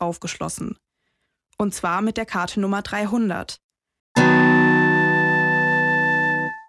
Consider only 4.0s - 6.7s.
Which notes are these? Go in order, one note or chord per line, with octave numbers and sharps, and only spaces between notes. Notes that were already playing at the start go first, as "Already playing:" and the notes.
D#3 F#3 B3 A5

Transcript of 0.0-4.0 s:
aufgeschlossen. Und zwar mit der Karte Nummer 300.